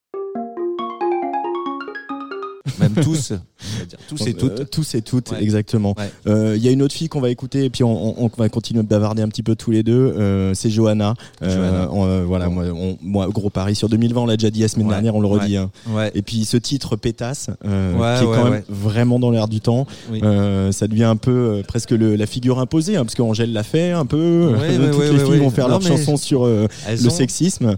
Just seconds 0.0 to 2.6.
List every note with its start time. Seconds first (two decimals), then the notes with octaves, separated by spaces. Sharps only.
0.14 G4
0.35 A#3
0.57 F4 G#4
0.79 A#3 C#6
0.90 C6
1.01 F4 G#4 G#5
1.12 G5
1.22 C#4 F5
1.33 G#5
1.44 F4 G#4 A#5
1.55 C#6
1.66 C#4 C#6
1.81 F6
1.88 G#4
1.95 G#6
2.09 C#4 D#6
2.20 D#6
2.31 G4 F6
2.43 D#6